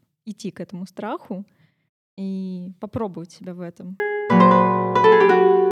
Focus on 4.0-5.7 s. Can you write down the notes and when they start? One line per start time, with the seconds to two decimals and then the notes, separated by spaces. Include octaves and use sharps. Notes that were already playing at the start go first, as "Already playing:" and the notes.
Already playing: G#4
4.29 A#2 F#3 B4
4.40 C5
4.51 B4
4.95 B4
5.04 A4
5.12 G#4
5.20 G4
5.29 F#4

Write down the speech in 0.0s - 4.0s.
идти к этому страху и попробовать себя в этом.